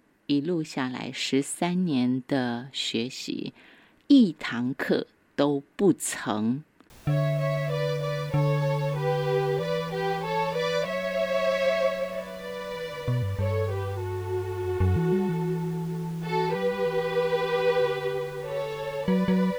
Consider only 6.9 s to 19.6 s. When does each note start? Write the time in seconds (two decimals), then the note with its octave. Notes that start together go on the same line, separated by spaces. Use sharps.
7.07 D3 C#5 E5
7.39 C#5 E5
7.70 B4 D5
8.02 B4 D5
8.33 D3 A4 C#5
8.96 G4 B4
9.59 E3 B4 D5
9.91 G4 B4
10.23 A4 C#5
10.54 B4 D5
10.86 F#3 C#5 E5
12.12 B4 D5
12.76 E3
12.92 D3
13.08 B2
13.23 G2
13.39 G2 A4 C#5
13.70 G4 B4
14.01 F#4 A4
14.65 F#2
14.80 F#2
14.96 E3
15.12 G3
15.29 E3
16.23 F#4 A4
16.54 F#3 G4 B4
16.72 G3
16.79 F#3
16.86 E3
17.81 D3
18.44 A4 C#5
19.07 F#3 B4 D5
19.28 F#3